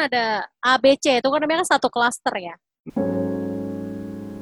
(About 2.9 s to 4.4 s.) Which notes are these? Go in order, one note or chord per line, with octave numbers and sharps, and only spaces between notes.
G#2 F#3 C#4 A4 C#5